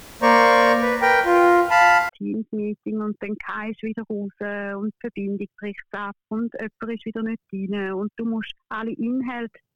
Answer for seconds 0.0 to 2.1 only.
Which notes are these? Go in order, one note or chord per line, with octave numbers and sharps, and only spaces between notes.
A#3 C5 D5 A#5 C#6
B4
A#4 B4 G5
F4
F5 A5 B5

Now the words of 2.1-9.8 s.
Teams-Meeting und dann gehst du wieder raus und die Verbindung bricht ab und jemand ist wieder nicht drin und du musst alle Inhalte